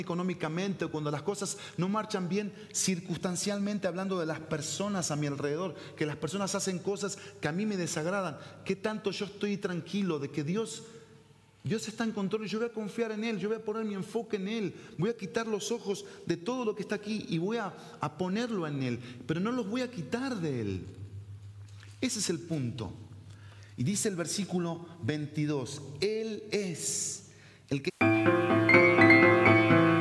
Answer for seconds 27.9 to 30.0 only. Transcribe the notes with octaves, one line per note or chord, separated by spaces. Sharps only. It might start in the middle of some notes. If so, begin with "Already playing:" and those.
A2 D7
F3
A2
C7
F3 C#7
A2 B6
C7
F3
A2 C#7
E3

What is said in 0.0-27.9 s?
económicamente o cuando las cosas no marchan bien circunstancialmente hablando de las personas a mi alrededor, que las personas hacen cosas que a mí me desagradan. ¿Qué tanto yo estoy tranquilo de que Dios Dios está en control y yo voy a confiar en Él, yo voy a poner mi enfoque en Él, voy a quitar los ojos de todo lo que está aquí y voy a, ponerlo en Él, pero no los voy a quitar de Él. Ese es el punto. Y dice el versículo 22, Él es el que